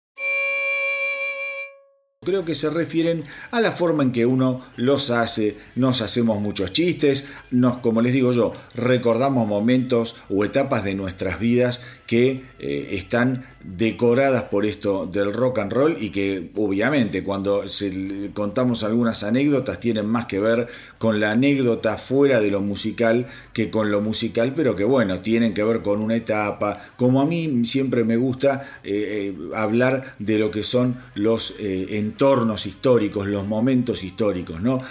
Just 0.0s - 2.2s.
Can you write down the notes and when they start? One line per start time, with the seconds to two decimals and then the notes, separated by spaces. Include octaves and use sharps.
0.20 C#5 D7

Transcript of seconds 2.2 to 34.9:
creo que se refieren a la forma en que uno los hace, nos hacemos muchos chistes, nos, como les digo yo, recordamos momentos o etapas de nuestras vidas que eh, están decoradas por esto del rock and roll y que obviamente cuando contamos algunas anécdotas tienen más que ver con la anécdota fuera de lo musical que con lo musical, pero que bueno, tienen que ver con una etapa, como a mí siempre me gusta eh, eh, hablar de lo que son los entornos históricos, los momentos históricos, ¿no?